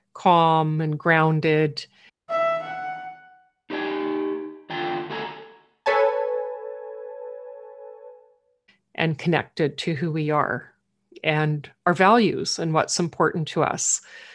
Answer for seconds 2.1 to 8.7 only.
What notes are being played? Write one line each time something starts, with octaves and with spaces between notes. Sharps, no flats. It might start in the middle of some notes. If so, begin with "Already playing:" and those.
E5
F#5
D#4 G4 G#4 D5 G5 G#5
E2 D3 F4 G5 A5
A3 F#4 A4 G#5 A#5
A4 B4 C#5 G#5 A5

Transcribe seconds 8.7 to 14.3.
and connected to who we are and our values and what's important to us,